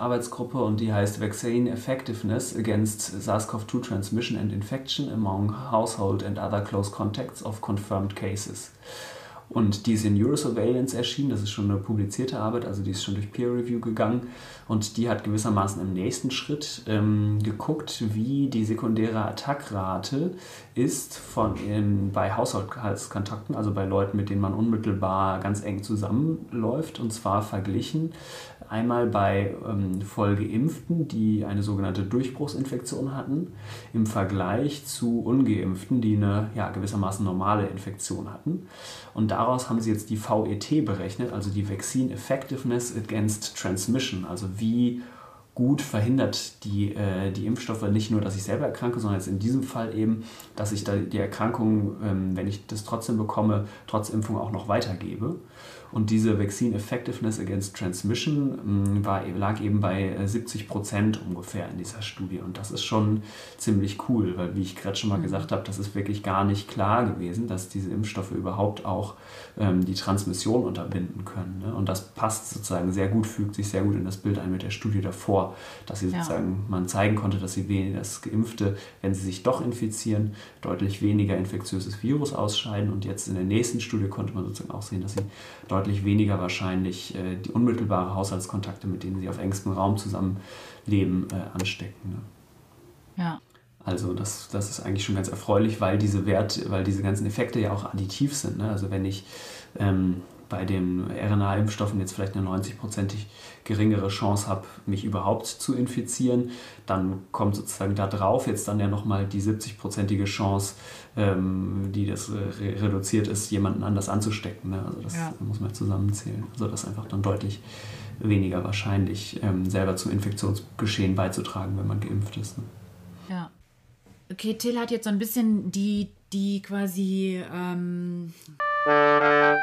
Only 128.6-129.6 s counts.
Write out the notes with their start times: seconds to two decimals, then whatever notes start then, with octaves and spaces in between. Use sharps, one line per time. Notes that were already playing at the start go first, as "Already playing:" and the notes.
Already playing: D5
128.86 D3
129.20 D3 F5
129.30 A5
129.42 G5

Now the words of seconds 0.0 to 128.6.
Arbeitsgruppe und die heißt Vaccine Effectiveness Against SARS-CoV-2 Transmission and Infection Among Household and Other Close Contacts of Confirmed Cases. Und die ist in Eurosurveillance erschienen, das ist schon eine publizierte Arbeit, also die ist schon durch Peer Review gegangen. Und die hat gewissermaßen im nächsten Schritt ähm, geguckt, wie die sekundäre Attackrate ist von in, bei Haushaltskontakten, also bei Leuten, mit denen man unmittelbar ganz eng zusammenläuft, und zwar verglichen einmal bei ähm, Vollgeimpften, die eine sogenannte Durchbruchsinfektion hatten, im Vergleich zu Ungeimpften, die eine ja, gewissermaßen normale Infektion hatten. Und daraus haben sie jetzt die VET berechnet, also die Vaccine Effectiveness Against Transmission, also wie gut verhindert die, äh, die Impfstoffe nicht nur, dass ich selber erkranke, sondern jetzt in diesem Fall eben, dass ich da die Erkrankung, ähm, wenn ich das trotzdem bekomme, trotz Impfung auch noch weitergebe. Und diese Vaccine Effectiveness Against Transmission ähm, war, lag eben bei 70 äh, Prozent ungefähr in dieser Studie. Und das ist schon ziemlich cool, weil, wie ich gerade schon mal mhm. gesagt habe, das ist wirklich gar nicht klar gewesen, dass diese Impfstoffe überhaupt auch ähm, die Transmission unterbinden können. Ne? Und das passt sozusagen sehr gut, fügt sich sehr gut in das Bild ein mit der Studie davor, dass sie sozusagen, ja. man zeigen konnte, dass sie weniger, dass Geimpfte, wenn sie sich doch infizieren, deutlich weniger infektiöses Virus ausscheiden. Und jetzt in der nächsten Studie konnte man sozusagen auch sehen, dass sie deutlich deutlich weniger wahrscheinlich äh, die unmittelbare Haushaltskontakte, mit denen sie auf engstem Raum zusammenleben, äh, anstecken. Ne? Ja. Also das, das ist eigentlich schon ganz erfreulich, weil diese Wert, weil diese ganzen Effekte ja auch additiv sind. Ne? Also wenn ich ähm, bei den RNA-Impfstoffen jetzt vielleicht eine 90-prozentig geringere Chance habe, mich überhaupt zu infizieren, dann kommt sozusagen da drauf jetzt dann ja nochmal die 70-prozentige Chance, ähm, die das re reduziert ist, jemanden anders anzustecken. Ne? Also das ja. muss man zusammenzählen. Also das ist einfach dann deutlich weniger wahrscheinlich, ähm, selber zum Infektionsgeschehen beizutragen, wenn man geimpft ist. Ne? Ja. Okay, Till hat jetzt so ein bisschen die, die quasi, ähm,